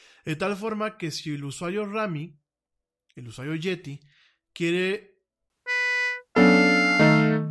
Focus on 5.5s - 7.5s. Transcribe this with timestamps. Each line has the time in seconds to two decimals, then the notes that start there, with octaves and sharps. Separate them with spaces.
5.68 B4
6.36 F#3 B3 C#4 D4 A4 F5
6.99 D#3 A3 D#4 A4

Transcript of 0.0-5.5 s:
De tal forma que si el usuario Rami, el usuario Yeti, quiere